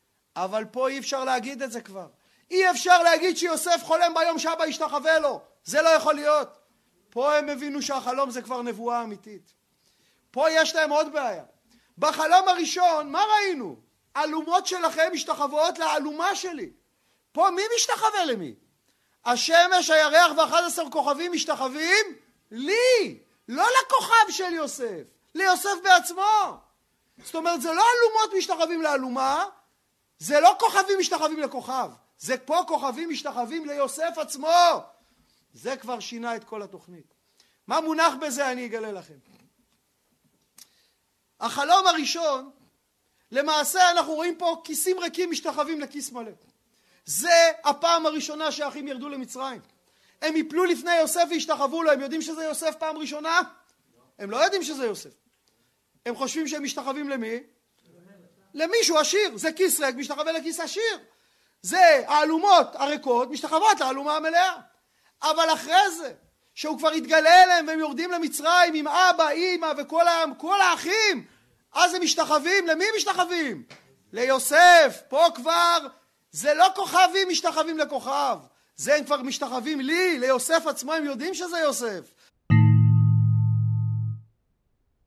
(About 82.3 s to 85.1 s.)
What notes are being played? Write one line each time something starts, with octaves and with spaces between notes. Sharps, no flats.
A2 D#3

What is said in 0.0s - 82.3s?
אבל פה אי אפשר להגיד את זה כבר. אי אפשר להגיד שיוסף חולם ביום שאבא ישתחווה לו. זה לא יכול להיות. פה הם הבינו שהחלום זה כבר נבואה אמיתית. פה יש להם עוד בעיה. בחלום הראשון, מה ראינו? אלומות שלכם משתחוות לאלומה שלי. פה מי משתחווה למי? השמש, הירח ואחד עשר כוכבים משתחווים לי, לא לכוכב של יוסף, ליוסף בעצמו. זאת אומרת, זה לא אלומות משתחווים לאלומה, זה לא כוכבים משתחווים לכוכב, זה פה כוכבים משתחווים ליוסף עצמו. זה כבר שינה את כל התוכנית. מה מונח בזה אני אגלה לכם. החלום הראשון, למעשה אנחנו רואים פה כיסים ריקים משתחווים לכיס מלא. זה הפעם הראשונה שהאחים ירדו למצרים. הם יפלו לפני יוסף והשתחוו לו, הם יודעים שזה יוסף פעם ראשונה? הם לא יודעים שזה יוסף. הם חושבים שהם משתחווים למי? למישהו עשיר, זה כיס ריק, משתחווה לכיס עשיר. זה האלומות הריקות משתחוות לאלומה המלאה. אבל אחרי זה, שהוא כבר התגלה אליהם והם יורדים למצרים עם אבא, אימא וכל האחים, אז הם משתחווים, למי משתחווים? ליוסף, פה כבר זה לא כוכבים משתחווים לכוכב, זה הם כבר משתחווים לי, ליוסף עצמו, הם יודעים שזה יוסף.